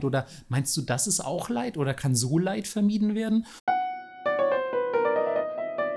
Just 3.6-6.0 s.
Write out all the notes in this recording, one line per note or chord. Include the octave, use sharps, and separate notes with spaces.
F#5
D5
C#5
C5
B4
A#4
D5
D#5
E5
D#5
E5
D5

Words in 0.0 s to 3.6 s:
Oder meinst du, das ist auch Leid? Oder kann so Leid vermieden werden?